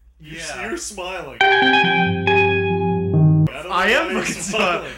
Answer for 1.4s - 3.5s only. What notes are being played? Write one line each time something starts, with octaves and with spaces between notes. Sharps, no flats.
G4 G5
G#5
C4 G5
G#5
F3 G5
G2
G4 G#5
C4
F3
G2
D#3